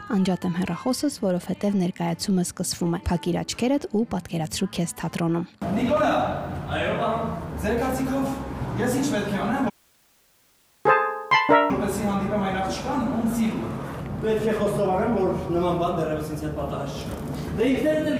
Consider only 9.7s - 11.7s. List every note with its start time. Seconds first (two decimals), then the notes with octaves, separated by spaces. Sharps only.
10.85 G#4 A4 C5 A5
11.31 A5 B5 C6
11.49 D4 A#4 E5